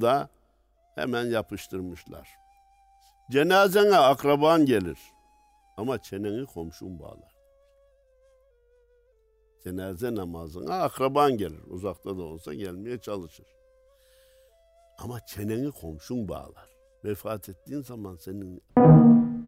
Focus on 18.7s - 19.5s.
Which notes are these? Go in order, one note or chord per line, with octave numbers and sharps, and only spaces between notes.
B3
D#3
A#3